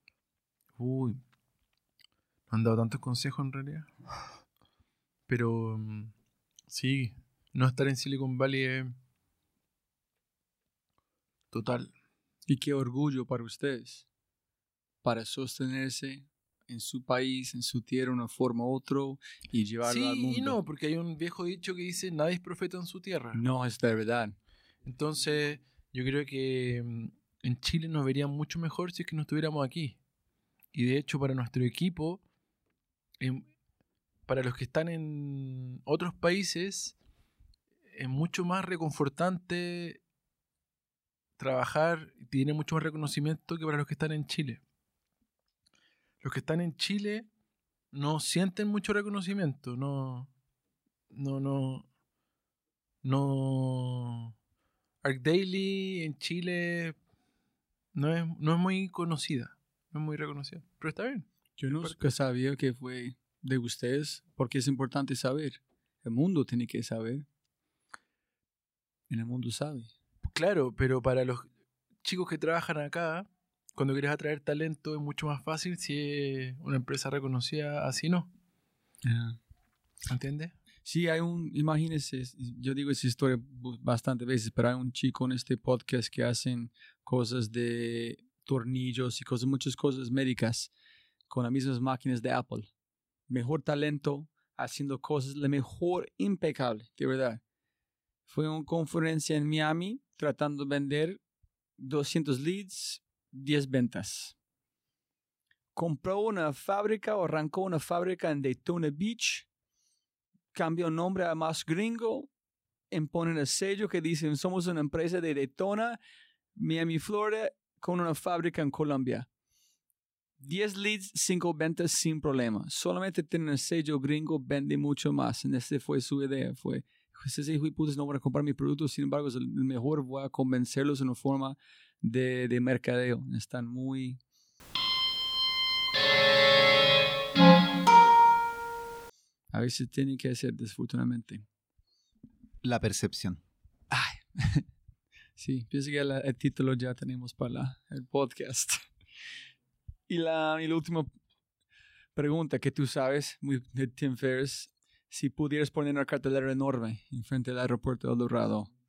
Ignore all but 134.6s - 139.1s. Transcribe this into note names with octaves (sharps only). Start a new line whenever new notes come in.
C6
G#3 A4 C#5 D5 F#5
F3 G#3 C#4
A#4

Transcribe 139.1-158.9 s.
A veces tienen que hacer, desafortunadamente. La percepción. Ay, sí, pienso que la- el título ya tenemos para la- el podcast. Y la, y la última pregunta que tú sabes, muy de Tim Ferriss, si pudieras poner una cartelera enorme enfrente del aeropuerto de El Dorado.